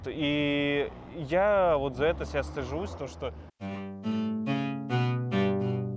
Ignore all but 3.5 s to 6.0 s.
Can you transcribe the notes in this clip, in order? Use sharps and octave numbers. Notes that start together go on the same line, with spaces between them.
G2 G3
A2 A3
C#3 C#4
B2 B3
G2 G3
B2